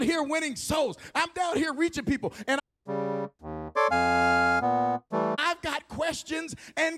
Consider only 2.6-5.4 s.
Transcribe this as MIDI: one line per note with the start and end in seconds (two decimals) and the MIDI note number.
2.88 3.25 49
2.88 3.25 55
3.42 3.68 39
3.76 3.88 69
3.76 3.88 73
3.76 3.88 74
3.76 3.88 84
3.76 3.88 86
3.91 4.59 41
3.91 4.59 77
3.91 4.59 80
3.91 4.59 89
4.61 4.95 46
4.61 4.95 59
5.12 5.34 52
5.12 5.34 55
5.12 5.34 57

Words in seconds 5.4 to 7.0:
I've got questions and